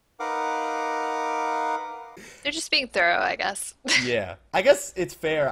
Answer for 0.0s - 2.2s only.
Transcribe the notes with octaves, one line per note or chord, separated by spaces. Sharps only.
D#4 A#4 B4 F5 F#5 D6